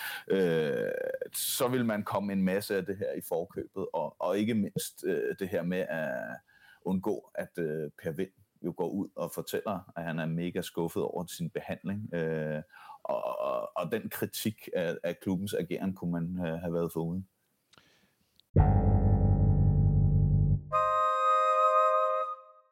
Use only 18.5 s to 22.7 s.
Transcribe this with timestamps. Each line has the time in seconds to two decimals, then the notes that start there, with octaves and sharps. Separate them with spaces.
18.56 G1 F2 G#2 D3
20.72 C5 D#5 D#6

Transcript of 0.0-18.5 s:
Øh, så vil man komme en masse af det her i forkøbet, og, og ikke mindst øh, det her med at undgå, at øh, Per Vind jo går ud og fortæller, at han er mega skuffet over sin behandling. Øh, og, og, og den kritik af, af klubbens ageren kunne man øh, have været foruden.